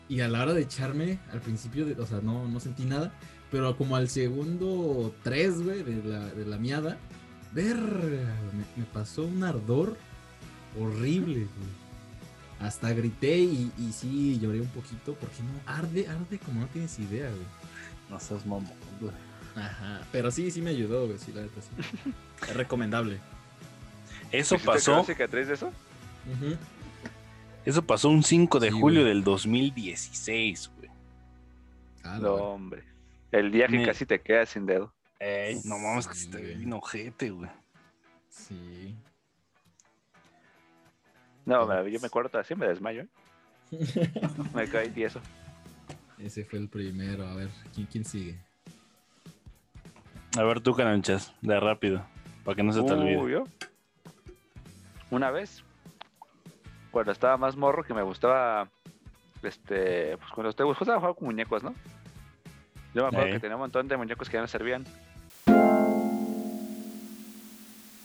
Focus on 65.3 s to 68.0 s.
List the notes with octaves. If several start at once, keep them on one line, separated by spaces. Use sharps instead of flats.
G#3 A3 C4 F4 F5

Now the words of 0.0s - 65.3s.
Y a la hora de echarme, al principio, de, o sea, no, no sentí nada. Pero como al segundo tres, güey, de la, de la miada, ver, me, me pasó un ardor horrible, güey. Hasta grité y, y sí lloré un poquito porque no, arde, arde como no tienes idea, güey. No seas mamón, güey. Ajá, pero sí, sí me ayudó, güey, sí, la neta, sí. Es recomendable. Eso ¿Sí te quedó pasó, cicatriz de eso? Ujú. Eso pasó un 5 de Sí, julio güey. del 2016, güey. Ah, No, hombre. El día que Me- casi te quedas sin dedo. Ey, no mames, que se te ve güey. bien ojete, güey. Sí. No, me- yo me acuerdo así, me desmayo. ¿eh? Me caí tieso. Ese fue el primero. A ver, ¿quién, quién sigue? A ver tú, cananchas, de rápido, para que no se te Uh, olvide. yo. Una vez, cuando estaba más morro, que me gustaba, este, pues cuando usted gustaba jugar con muñecos, ¿no? Yo me acuerdo que tenía un montón de muñecos que ya no servían.